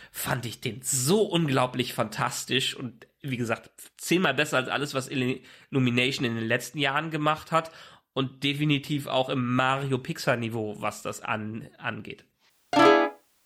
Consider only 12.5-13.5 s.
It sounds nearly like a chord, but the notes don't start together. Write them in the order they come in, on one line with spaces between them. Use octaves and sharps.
F5 D4 E4 B3 G#4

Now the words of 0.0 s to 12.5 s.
fand ich den so unglaublich fantastisch und wie gesagt, zehnmal besser als alles, was Illumination in den letzten Jahren gemacht hat und definitiv auch im Mario Pixar Niveau, was das an, angeht.